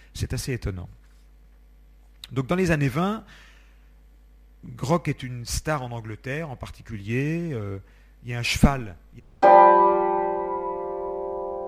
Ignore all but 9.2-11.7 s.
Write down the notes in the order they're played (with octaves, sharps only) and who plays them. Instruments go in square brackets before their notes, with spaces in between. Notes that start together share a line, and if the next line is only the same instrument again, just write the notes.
[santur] F3 G3 G4 B5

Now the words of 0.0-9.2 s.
c'est assez étonnant. Donc dans les années 20, Grock est une star en Angleterre, en particulier. Euh, il y a un cheval, il